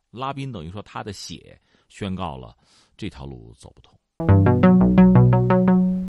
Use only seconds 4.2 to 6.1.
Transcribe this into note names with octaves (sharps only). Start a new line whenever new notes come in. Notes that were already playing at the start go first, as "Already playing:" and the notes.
Already playing: E3
G2
B2
F#3
B1
F#3
B2
F#3
F#3
F#3